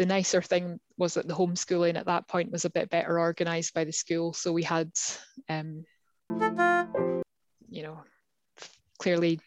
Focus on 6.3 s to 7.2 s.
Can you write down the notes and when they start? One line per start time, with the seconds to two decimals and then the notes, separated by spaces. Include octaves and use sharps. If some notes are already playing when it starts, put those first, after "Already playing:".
Already playing: F3 A3 E4
6.41 A4
6.58 F4
6.95 F3 C4 G4 C5